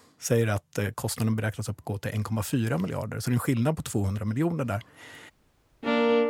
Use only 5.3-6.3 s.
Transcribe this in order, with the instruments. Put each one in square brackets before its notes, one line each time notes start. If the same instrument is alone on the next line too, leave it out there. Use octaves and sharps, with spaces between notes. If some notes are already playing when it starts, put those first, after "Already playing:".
[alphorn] A#3 [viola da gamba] D4 A#4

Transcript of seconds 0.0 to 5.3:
säger att eh, kostnaden beräknas uppgå till 1,4 miljarder. Så det är en skillnad på 200 miljoner där.